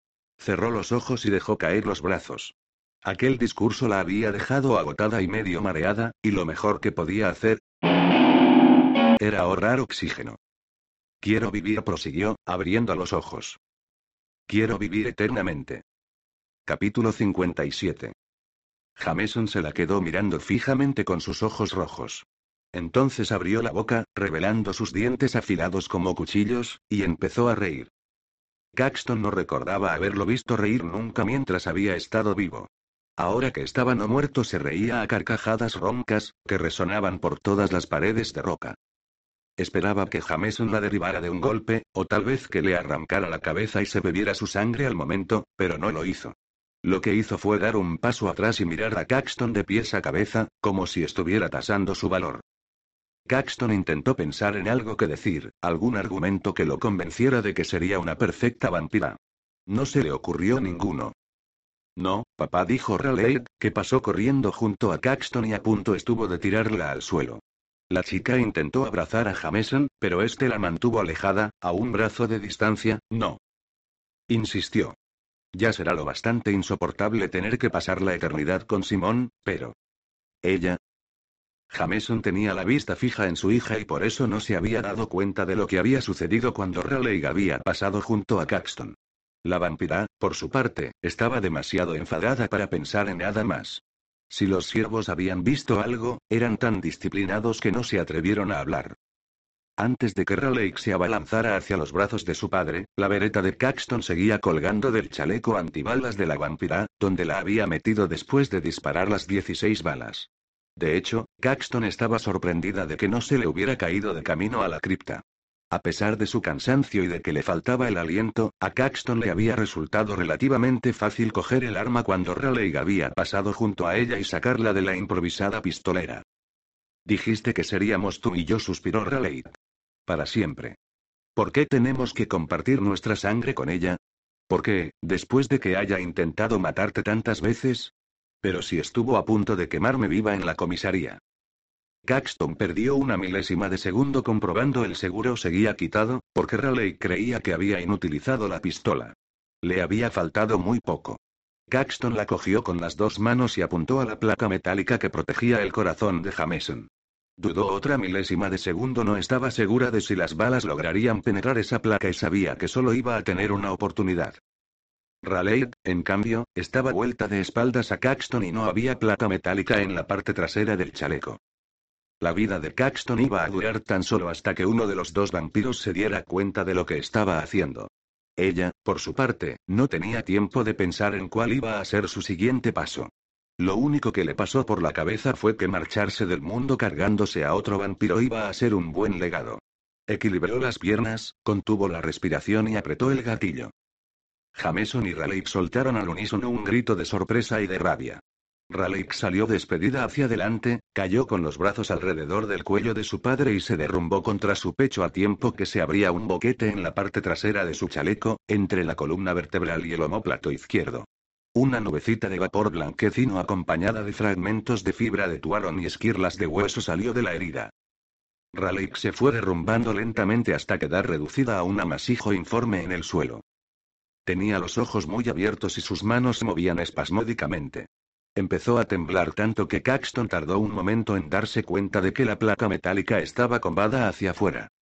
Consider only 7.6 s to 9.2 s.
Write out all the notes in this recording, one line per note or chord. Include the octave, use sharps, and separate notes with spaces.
F#2 F3 C#4 A4 B4 D#5
B3 C4 D4 D#4 F4
A#3 C#5